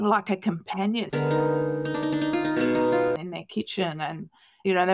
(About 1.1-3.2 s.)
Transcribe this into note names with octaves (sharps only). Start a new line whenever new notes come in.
D3 G#3 B3 A#4
D#4
D#4
D4
D#4
D4
D#4
F4
D#4
B2 G#3 B3 D#4
D#4
F4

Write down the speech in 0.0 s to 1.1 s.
were like a companion